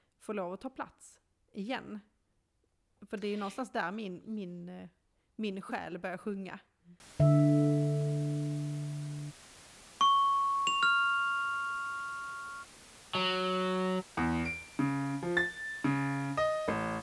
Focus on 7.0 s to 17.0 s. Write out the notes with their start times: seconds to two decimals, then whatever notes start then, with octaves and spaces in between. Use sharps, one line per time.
7.20 D3 E5
10.01 C#6
10.67 F7
10.83 F6
13.15 F#3
14.17 E2
14.45 D7
14.79 C#3
15.23 F3
15.37 A6
15.84 C#3
16.37 D#5
16.68 A1